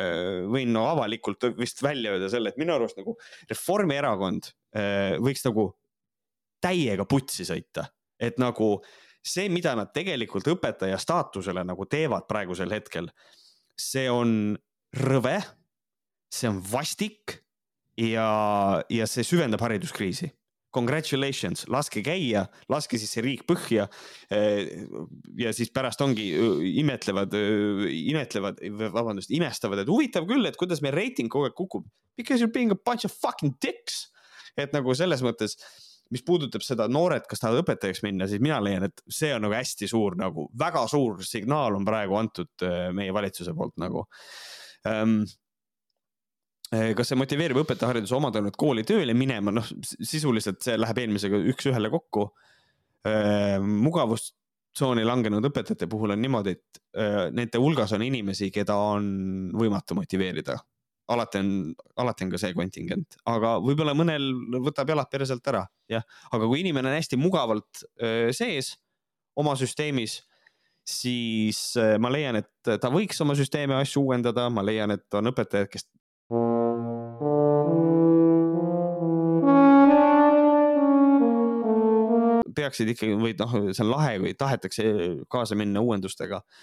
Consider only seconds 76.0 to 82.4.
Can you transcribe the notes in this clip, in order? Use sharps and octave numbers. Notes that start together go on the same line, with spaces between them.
A#2
D3
E3
F3
E3
C#4
D4
D4
C#4
A#3
A3
A#3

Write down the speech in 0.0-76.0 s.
võin no avalikult vist välja öelda selle, et minu arust nagu Reformierakond võiks nagu täiega putsi sõita, et nagu see, mida nad tegelikult õpetaja staatusele nagu teevad praegusel hetkel, see on rõve, see on vastik ja, ja see süvendab hariduskriisi. Congratulations, laske käia, laske siis see riik põhja. ja siis pärast ongi imetlevad, imetlevad, vabandust, imestavad, et huvitav küll, et kuidas meil reiting kogu aeg kukub. Because you are being a bunch of fucking dicks. et nagu selles mõttes mis puudutab seda noored, kas tahavad õpetajaks minna, siis mina leian, et see on nagu hästi suur nagu, väga suur signaal on praegu antud meie valitsuse poolt nagu. Eh, kas see motiveerib õpetajahariduse omandanud kooli tööle minema, noh sisuliselt see läheb eelmisega üks-ühele kokku. Eh, mugavustsooni langenud õpetajate puhul on niimoodi, et eh, nende hulgas on inimesi, keda on võimatu motiveerida alati on, alati on ka see kontingent, aga võib-olla mõnel võtab jalad perselt ära, jah. aga kui inimene on hästi mugavalt sees oma süsteemis siis ma leian, et ta võiks oma süsteemi asju uuendada, ma leian, et on õpetajad, kes